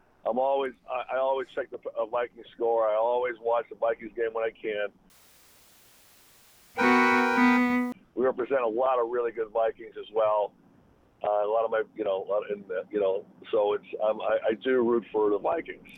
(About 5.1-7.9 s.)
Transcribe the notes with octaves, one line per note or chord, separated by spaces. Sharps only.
B3 F#4 A#4 B4 G5
B3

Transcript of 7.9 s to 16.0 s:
We represent a lot of really good Vikings as well. Uh, a lot of my, you know, a lot in the, you know, so it's um, I, I do root for the Vikings.